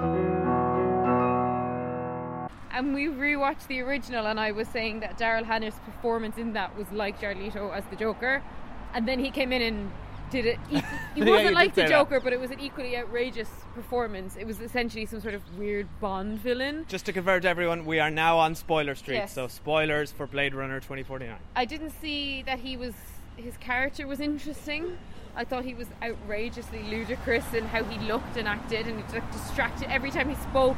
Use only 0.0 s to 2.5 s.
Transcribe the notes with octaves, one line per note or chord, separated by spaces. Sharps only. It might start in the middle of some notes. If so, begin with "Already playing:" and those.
Already playing: E2 D#6
F#3
B2
F#3
B2 E6
D#6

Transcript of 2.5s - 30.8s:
and we rewatched the original, and I was saying that Daryl Hannah's performance in that was like Jared Leto as the Joker, and then he came in and did it. Yeah, wasn't like the say that. Joker, but it was an equally outrageous performance. It was essentially some sort of weird Bond villain. Just to convert everyone, we are now on Spoiler Street, Yes. so spoilers for Blade Runner 2049. I didn't see that he was his character was interesting. I thought he was outrageously ludicrous in how he looked and acted, and he like, distracted every time he spoke.